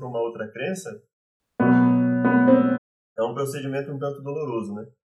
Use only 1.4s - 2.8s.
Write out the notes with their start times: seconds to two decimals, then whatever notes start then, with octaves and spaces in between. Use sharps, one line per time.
1.60 B2 F#3 B3
2.24 B3
2.47 C4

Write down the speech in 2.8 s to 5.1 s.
é um procedimento um tanto doloroso, né?